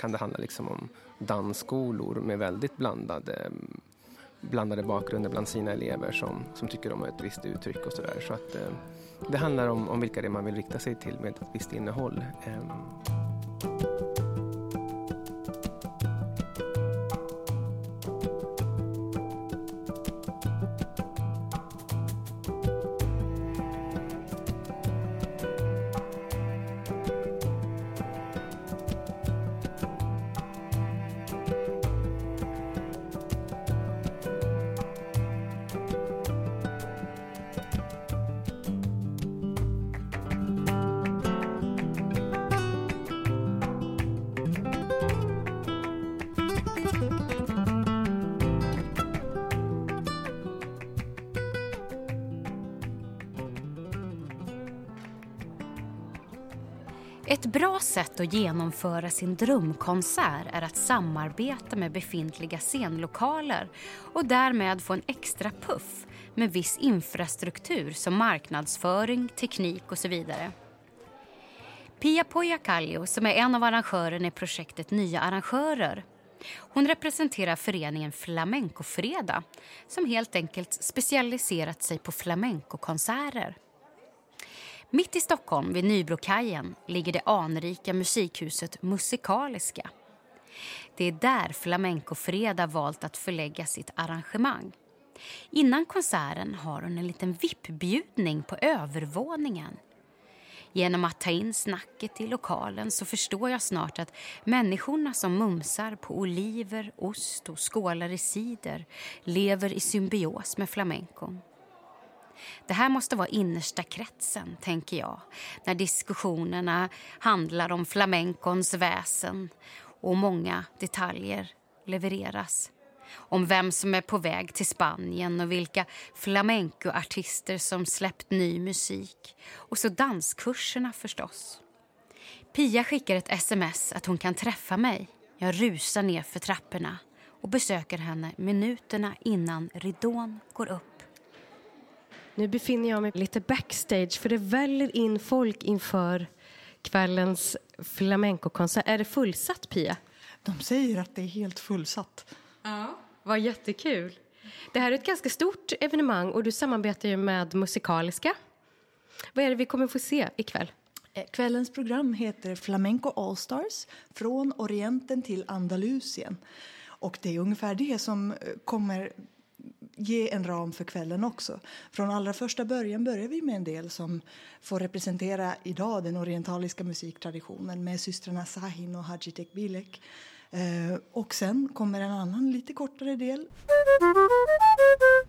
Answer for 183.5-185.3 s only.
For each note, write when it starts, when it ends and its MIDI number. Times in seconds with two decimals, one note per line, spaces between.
183.69 183.84 74
183.86 183.96 73
184.00 184.11 65
184.14 184.28 67
184.29 184.46 71
184.47 184.56 75
184.60 184.73 81
184.78 184.93 73
185.00 185.17 72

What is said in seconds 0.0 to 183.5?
kan det handla liksom om dansskolor med väldigt blandade, blandade bakgrunder bland sina elever som, som tycker om ett visst uttryck och sådär. Så att eh, det handlar om, om vilka det är man vill rikta sig till med ett visst innehåll. Eh, att genomföra sin drömkonsert är att samarbeta med befintliga scenlokaler och därmed få en extra puff med viss infrastruktur som marknadsföring, teknik och så vidare. Pia Pojakallio, som är en av arrangörerna i projektet Nya arrangörer hon representerar föreningen Flamencofredag som helt enkelt specialiserat sig på flamencokonserter. Mitt i Stockholm, vid Nybrokajen, ligger det anrika musikhuset Musikaliska. Det är där Flamencofredag valt att förlägga sitt arrangemang. Innan konserten har hon en liten VIP-bjudning på övervåningen. Genom att ta in snacket i lokalen så förstår jag snart att människorna som mumsar på oliver, ost och skålar i cider lever i symbios med flamencon. Det här måste vara innersta kretsen, tänker jag när diskussionerna handlar om flamencons väsen och många detaljer levereras. Om vem som är på väg till Spanien och vilka flamencoartister som släppt ny musik. Och så danskurserna förstås. Pia skickar ett sms att hon kan träffa mig. Jag rusar ner för trapporna och besöker henne minuterna innan ridån går upp. Nu befinner jag mig lite backstage för det väller in folk inför kvällens flamencokonsert. Är det fullsatt, Pia? De säger att det är helt fullsatt. Ja, vad jättekul. Det här är ett ganska stort evenemang och du samarbetar ju med Musikaliska. Vad är det vi kommer få se ikväll? Eh, kvällens program heter Flamenco Allstars från Orienten till Andalusien. Och det är ungefär det som eh, kommer ge en ram för kvällen också. Från allra första början börjar vi med en del som får representera idag den orientaliska musiktraditionen med systrarna Sahin och Haji Tekbilek. Eh, och sen kommer en annan lite kortare del